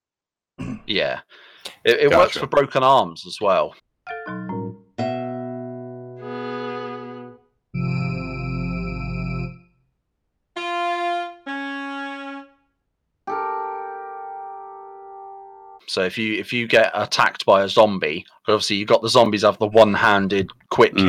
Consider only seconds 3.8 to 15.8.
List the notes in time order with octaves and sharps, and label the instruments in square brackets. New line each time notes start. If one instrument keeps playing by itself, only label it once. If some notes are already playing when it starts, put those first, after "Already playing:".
[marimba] A4 F5 F#5 [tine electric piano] F6 A6
[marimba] B2 F#3 D#4
[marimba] A2 [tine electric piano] G3 C#4 A#4
[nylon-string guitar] B2 E5
[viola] B3 G#4
[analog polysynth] G#1 C3 F3 E6 D7 D#7
[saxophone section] F4
C#4
[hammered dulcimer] G4 A4 A#4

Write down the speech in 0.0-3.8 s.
but- yeah. It, it works for broken arms as well.